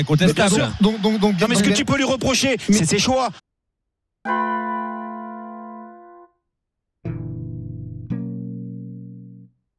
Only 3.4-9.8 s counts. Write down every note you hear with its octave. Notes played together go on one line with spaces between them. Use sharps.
A3 F4 B4 G5 B5
F#1 A#2 D3 E3
B2 F#3 A#3 C#4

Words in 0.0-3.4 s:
incontestable. Bien sûr. donc, donc, donc, Non mais ce que tu peux lui reprocher, c'est ses choix.